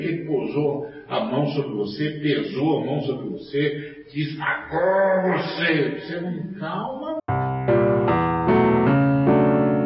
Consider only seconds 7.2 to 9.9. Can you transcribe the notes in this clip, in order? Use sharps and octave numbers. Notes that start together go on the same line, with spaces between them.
C2
A#2 G3
E2
B2 F#3 A3
C#3
F#3 A3 D4